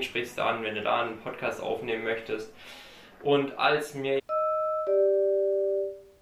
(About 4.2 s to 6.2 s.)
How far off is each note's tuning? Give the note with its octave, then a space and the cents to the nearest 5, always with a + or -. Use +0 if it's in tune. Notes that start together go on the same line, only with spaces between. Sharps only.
D#5 +0 E6 +0
G4 +0 D5 +0